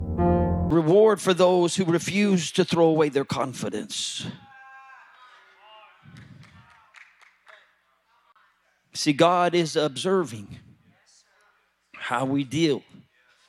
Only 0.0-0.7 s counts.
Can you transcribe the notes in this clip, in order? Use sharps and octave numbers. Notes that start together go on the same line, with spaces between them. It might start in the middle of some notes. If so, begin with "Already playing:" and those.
Already playing: F1 D#2
F3